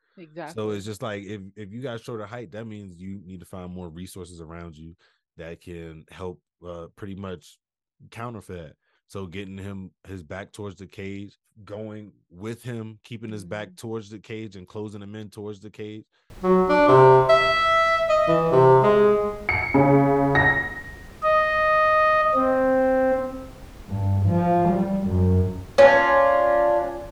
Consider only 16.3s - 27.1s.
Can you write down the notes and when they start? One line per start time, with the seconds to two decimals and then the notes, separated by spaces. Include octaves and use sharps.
16.43 F#3
16.69 D4
16.88 C3
17.29 E5
18.09 D#5
18.28 E3
18.52 C3
18.83 G#3
19.49 C#7
19.74 C#3
20.35 A#6
21.23 D#5
22.34 C4
23.89 G2
24.27 F3
24.70 G3
25.08 F#2
25.78 C#4 D4 F4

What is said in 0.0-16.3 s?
Exactly. so it's just like if if you got shorter height that means you need to find more resources around you that can help uh pretty much counter for that so getting him his back towards the cage, going with him, keeping his back mm-hmm. towards the cage and closing him in towards the cage.